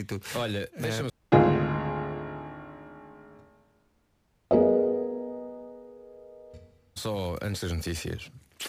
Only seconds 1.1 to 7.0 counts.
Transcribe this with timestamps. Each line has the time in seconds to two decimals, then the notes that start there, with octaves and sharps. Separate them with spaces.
1.32 G#1 D2 F4 G#4
4.51 B3 G#4 A#4 D#5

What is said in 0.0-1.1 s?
e tudo. Olha, É. deixa-me